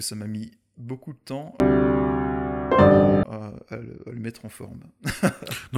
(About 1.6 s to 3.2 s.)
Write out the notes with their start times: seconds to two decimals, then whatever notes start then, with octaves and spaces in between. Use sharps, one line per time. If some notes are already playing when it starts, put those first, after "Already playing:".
Already playing: D2 C3 G3 D5
2.71 C5
2.78 A1 G2 D3 D5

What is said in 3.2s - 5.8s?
à, à, le, à, le, mettre en forme. non